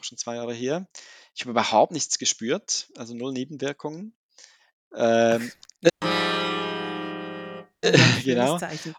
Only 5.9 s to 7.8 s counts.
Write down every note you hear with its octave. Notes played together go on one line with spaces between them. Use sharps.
G#2 F3 G3